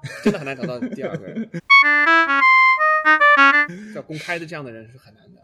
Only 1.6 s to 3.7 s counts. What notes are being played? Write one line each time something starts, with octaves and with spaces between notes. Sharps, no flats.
C#6
D4
E4
C#4
C6
D#5
D#4
D5
C#4
D4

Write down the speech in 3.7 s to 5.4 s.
叫 公开的这样的人是很难的。